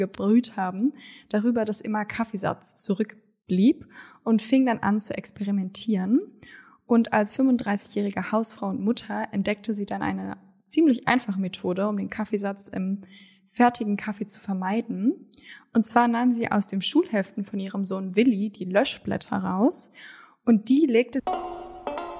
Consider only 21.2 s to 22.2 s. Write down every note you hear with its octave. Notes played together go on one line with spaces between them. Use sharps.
F#4
F4
D4
F4